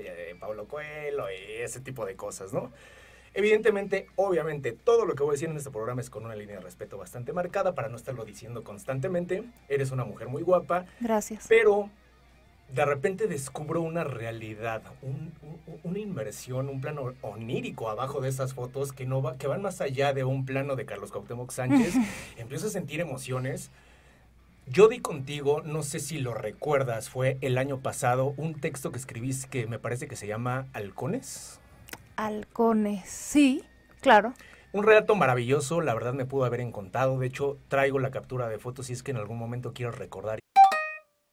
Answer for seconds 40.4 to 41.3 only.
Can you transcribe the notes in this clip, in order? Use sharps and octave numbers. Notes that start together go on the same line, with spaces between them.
G5
D6
D#5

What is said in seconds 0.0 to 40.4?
de Pablo Coelho y ese tipo de cosas, ¿no? Evidentemente, obviamente, todo lo que voy a decir en este programa es con una línea de respeto bastante marcada para no estarlo diciendo constantemente. Eres una mujer muy guapa, Gracias. pero de repente descubro una realidad, un- un- una inmersión, un plano onírico abajo de esas fotos que, no va, que van más allá de un plano de Carlos Cuauhtémoc Sánchez. Empiezo a sentir emociones. Yo di contigo, no sé si lo recuerdas, fue el año pasado, un texto que escribiste que me parece que se llama Halcones. Halcones. Sí, claro. Un relato maravilloso, la verdad me pudo haber encontrado. De hecho, traigo la captura de fotos y es que en algún momento quiero recordar